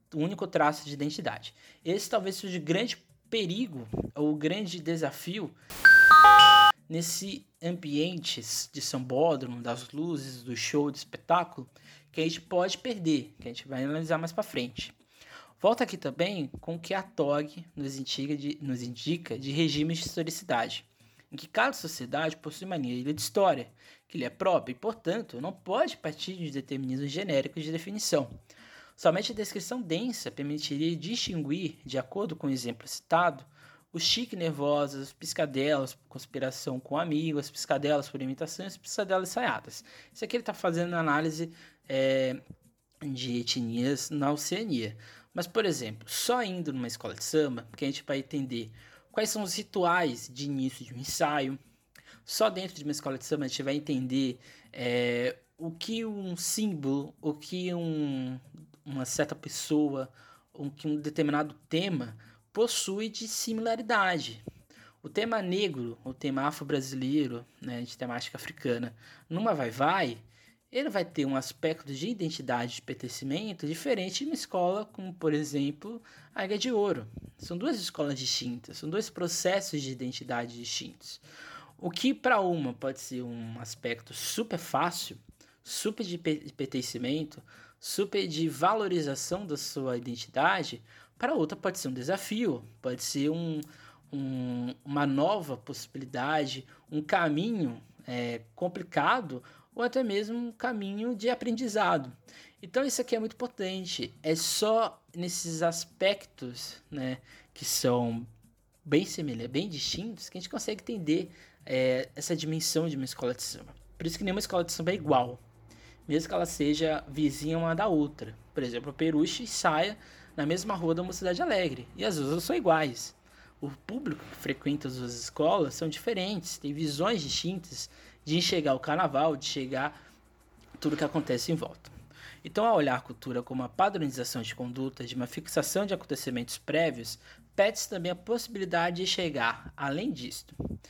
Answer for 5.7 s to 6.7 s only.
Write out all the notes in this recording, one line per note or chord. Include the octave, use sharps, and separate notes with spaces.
G6
D#6
G#5
F#7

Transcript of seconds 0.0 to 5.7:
um único traço de identidade. Esse talvez seja o grande perigo ou o grande desafio